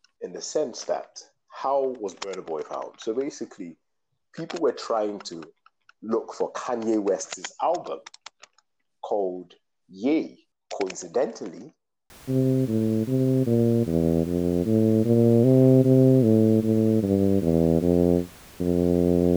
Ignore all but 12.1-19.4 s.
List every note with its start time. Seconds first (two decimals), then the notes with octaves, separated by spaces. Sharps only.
12.28 C3
12.68 A2
13.07 C3
13.47 A#2
13.87 E2
14.26 F2
14.66 A2
15.05 A#2
15.44 C3
15.85 C3
16.23 A2
16.63 A2
17.03 G2
17.42 E2
17.82 F2
18.60 F2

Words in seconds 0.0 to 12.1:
in the sense that how was Burna Boy found? So basically people were trying to look for kanye west's album called Ye coincidentally